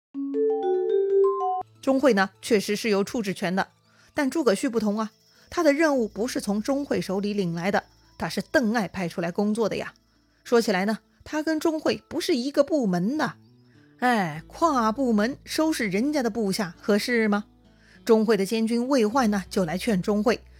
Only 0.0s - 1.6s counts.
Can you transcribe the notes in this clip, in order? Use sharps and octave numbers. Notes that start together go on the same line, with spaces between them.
C#4
A4
G5
F#4
A4
G4
G4
C6
F#5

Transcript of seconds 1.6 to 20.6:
钟会呢确实是有处置权的，但诸葛绪不同啊，他的任务不是从钟会手里领来的，他是邓艾派出来工作的呀。说起来呢。他跟钟会不是一个部门的，哎，跨部门收拾人家的部下合适吗？钟会的监军魏焕呢，就来劝钟会